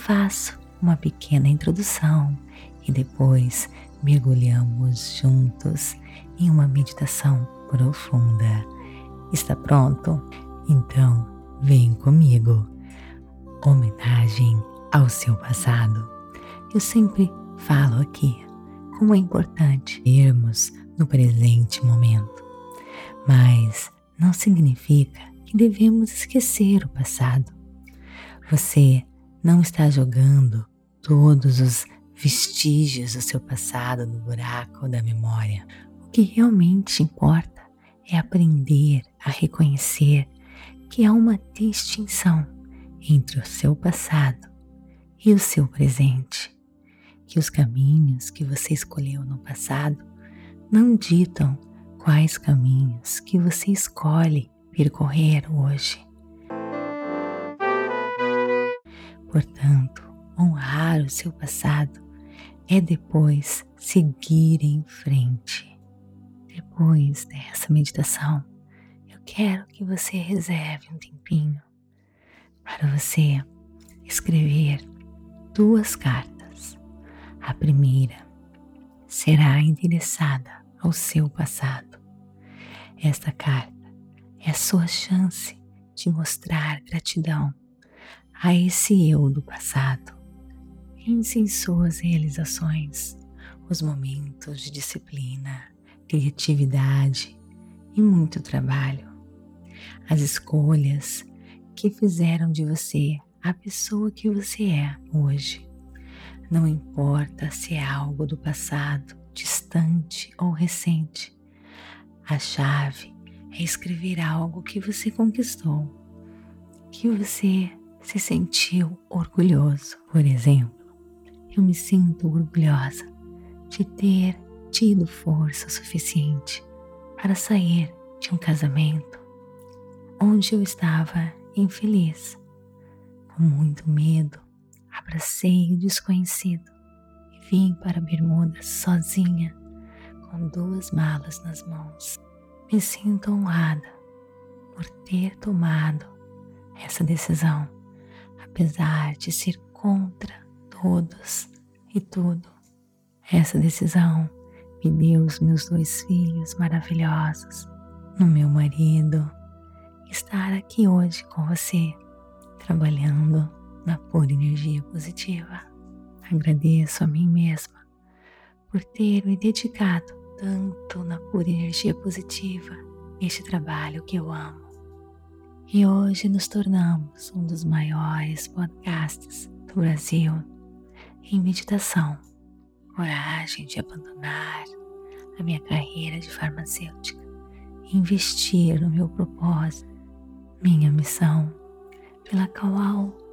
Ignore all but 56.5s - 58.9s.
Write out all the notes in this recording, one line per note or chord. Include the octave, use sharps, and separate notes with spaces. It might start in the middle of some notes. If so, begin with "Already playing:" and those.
Already playing: A2 E3 A3 C4
D4
G2 F3 A3 C4
B2 A3 C4 G4
B4
B2 B3 B4
B4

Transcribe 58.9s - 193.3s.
Portanto, honrar o seu passado é depois seguir em frente. Depois dessa meditação, quero que você reserve um tempinho para você escrever duas cartas. A primeira será endereçada ao seu passado. Esta carta é a sua chance de mostrar gratidão a esse eu do passado. Pense em suas realizações, os momentos de disciplina, criatividade e muito trabalho as escolhas que fizeram de você a pessoa que você é hoje. Não importa se é algo do passado, distante ou recente. A chave é escrever algo que você conquistou, que você se sentiu orgulhoso. Por exemplo, eu me sinto orgulhosa de ter tido força suficiente para sair de um casamento onde eu estava infeliz. Com muito medo, abracei o desconhecido e vim para Bermuda sozinha, com duas malas nas mãos. Me sinto honrada por ter tomado essa decisão, apesar de ser contra todos e tudo. Essa decisão me deu os meus dois filhos maravilhosos, no meu marido, estar aqui hoje com você, trabalhando na pura energia positiva. Agradeço a mim mesma por ter me dedicado tanto na pura energia positiva, este trabalho que eu amo. E hoje nos tornamos um dos maiores podcasts do Brasil em meditação. Coragem de abandonar a minha carreira de farmacêutica investir no meu propósito minha missão, pela qual